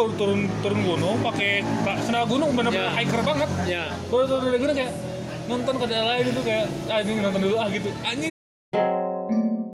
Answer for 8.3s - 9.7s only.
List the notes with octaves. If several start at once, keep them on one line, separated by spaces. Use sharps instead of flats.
F#3 G#3 C4
A3 A#3 D5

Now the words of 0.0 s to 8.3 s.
baru turun turun gunung pakai sandal gunung bener-bener Ya. hiker banget. ya Baru turun dari gunung kayak nonton ke daerah lain itu kayak ah, anjing nonton dulu ah gitu. Anjing